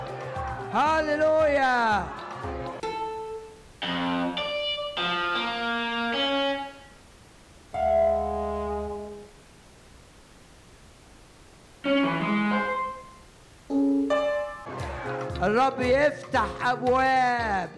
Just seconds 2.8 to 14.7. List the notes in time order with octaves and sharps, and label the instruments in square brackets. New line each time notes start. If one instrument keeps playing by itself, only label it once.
[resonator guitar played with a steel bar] A4
[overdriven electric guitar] F2
D5
F3
A#3
C#4
[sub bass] D2 [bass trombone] G#3 [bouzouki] E4 [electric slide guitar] F5 F#5
[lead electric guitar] C#4
E3
G#3
C5
[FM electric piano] C#4 G#4 A4
[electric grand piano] D5 [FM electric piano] G#5 C6 E6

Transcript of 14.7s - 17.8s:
الرب يفتح أبواب.